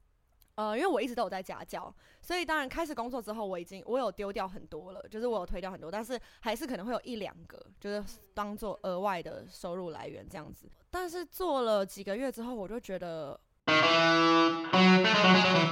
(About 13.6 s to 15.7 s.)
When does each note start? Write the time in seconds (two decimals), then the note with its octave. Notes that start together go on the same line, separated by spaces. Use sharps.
13.68 D#3
13.83 E3
14.73 F#3
15.04 A3
15.14 G#3
15.24 F#3
15.34 G#3
15.44 F#3
15.55 E3